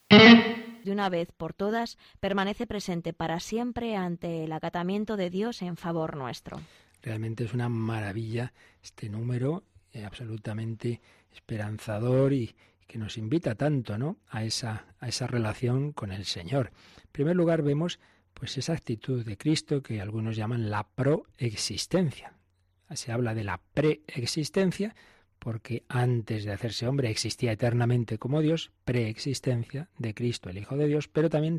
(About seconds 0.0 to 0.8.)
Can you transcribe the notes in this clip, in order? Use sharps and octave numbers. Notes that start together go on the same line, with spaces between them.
G#3
A3
A#3